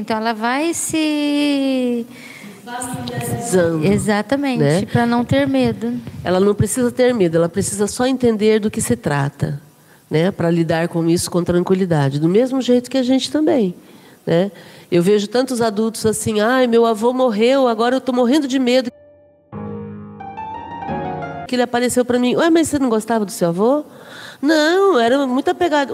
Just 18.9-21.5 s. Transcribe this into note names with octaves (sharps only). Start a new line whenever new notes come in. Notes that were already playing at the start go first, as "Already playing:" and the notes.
Already playing: D5
G#2 D#3 G#3
G5
A5
A#5
A#5
G5
D#2 D#3 F#3 A#3 C#4 G#5
F#5
F5